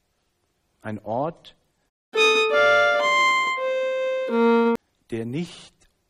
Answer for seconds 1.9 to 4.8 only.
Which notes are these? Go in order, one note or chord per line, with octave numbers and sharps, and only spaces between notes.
A4 D#6
D5 F5
C6
C5
A#3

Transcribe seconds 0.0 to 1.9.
Ein Ort,